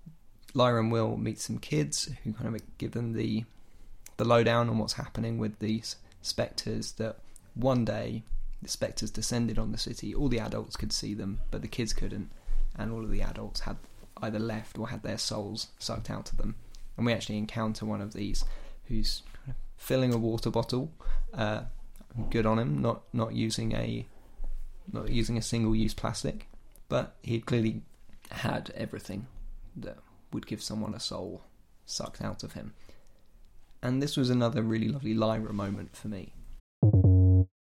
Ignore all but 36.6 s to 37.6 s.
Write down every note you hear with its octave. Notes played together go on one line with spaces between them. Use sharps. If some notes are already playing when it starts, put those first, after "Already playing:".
G#2
F#2
F#2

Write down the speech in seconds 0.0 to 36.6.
Lyra and Will meet some kids who kind of give them the the lowdown on what's happening with these spectres. That one day the spectres descended on the city. All the adults could see them, but the kids couldn't, and all of the adults had either left or had their souls sucked out of them. And we actually encounter one of these who's filling a water bottle. Uh, good on him, not not using a not using a single use plastic, but he clearly had everything that would give someone a soul sucked out of him. And this was another really lovely Lyra moment for me,